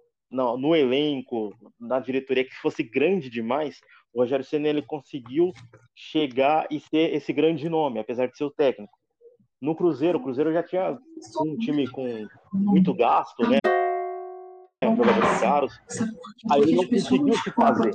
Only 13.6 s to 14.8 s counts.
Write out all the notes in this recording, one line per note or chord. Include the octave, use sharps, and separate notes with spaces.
F#4 C5 D#5 F5